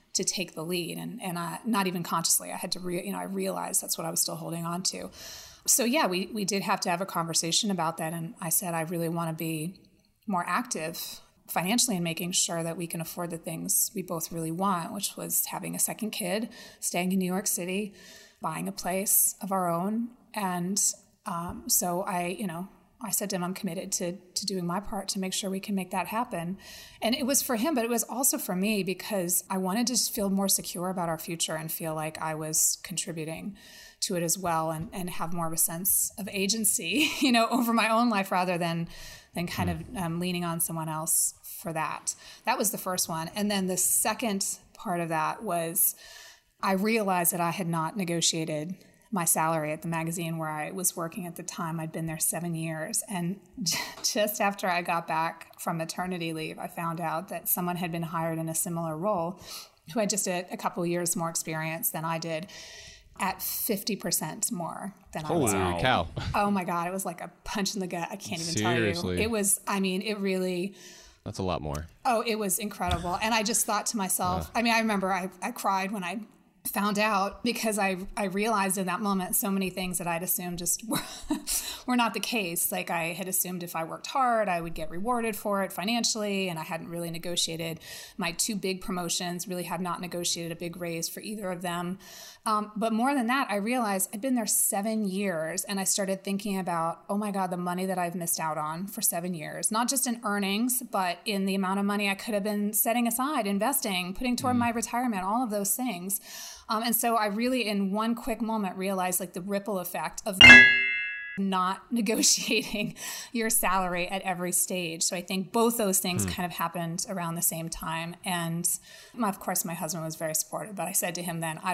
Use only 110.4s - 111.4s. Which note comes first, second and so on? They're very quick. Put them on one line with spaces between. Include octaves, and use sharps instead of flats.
F7 C7 E7 G#6 B6